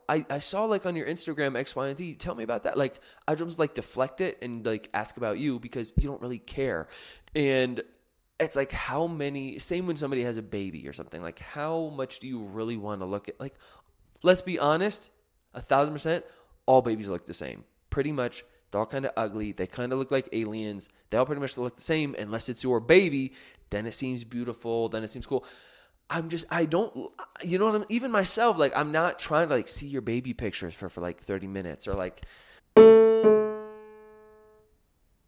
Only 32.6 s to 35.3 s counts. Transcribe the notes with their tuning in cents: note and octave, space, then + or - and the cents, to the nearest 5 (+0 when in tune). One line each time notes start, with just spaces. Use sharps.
A3 +20
A3 -40